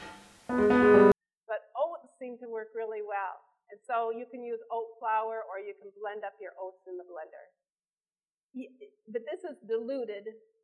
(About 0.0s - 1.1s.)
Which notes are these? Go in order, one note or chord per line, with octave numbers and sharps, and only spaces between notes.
B3
G#3
B3
G#3
G3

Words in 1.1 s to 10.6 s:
But oats seem to work really well. And so you can use oat flour or you can blend up your oats in the blender. But this is diluted